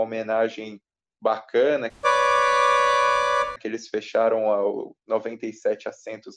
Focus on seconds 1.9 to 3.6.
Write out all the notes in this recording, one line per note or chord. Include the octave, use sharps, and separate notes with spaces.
B4 C#5 D5 D6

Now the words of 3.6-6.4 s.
que eles fecharam a 97 assentos